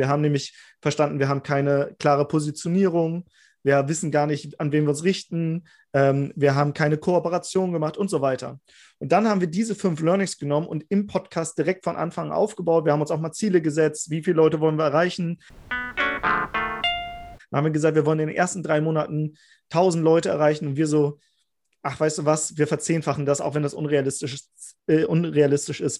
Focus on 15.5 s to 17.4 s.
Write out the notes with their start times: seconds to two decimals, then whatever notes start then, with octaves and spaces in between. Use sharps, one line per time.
15.71 B3
15.97 A3 C#4 D4 F#4
16.23 D3 F3 G#3 A3
16.54 D#3 A3 F4
16.84 F5